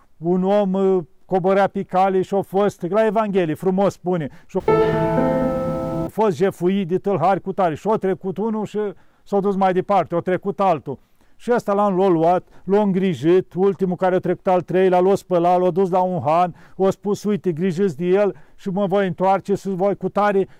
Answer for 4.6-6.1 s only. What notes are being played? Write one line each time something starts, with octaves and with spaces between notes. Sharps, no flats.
E3 A4
E3
C4
C4
E3
E3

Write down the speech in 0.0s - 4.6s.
Un om uh, coborea pe cale și a fost, la Evanghelie, frumos spune, și a